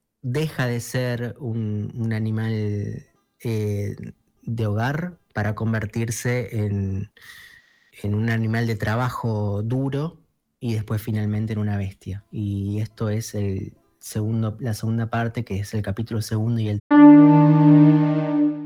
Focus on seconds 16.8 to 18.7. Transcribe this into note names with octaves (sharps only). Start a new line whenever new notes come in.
D#3 D4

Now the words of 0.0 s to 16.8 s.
deja de ser un, animal eh, de hogar para convertirse en, en, un animal de trabajo duro y después finalmente en una bestia. Y esto es el, segundo, la segunda parte, que es el capítulo segundo y el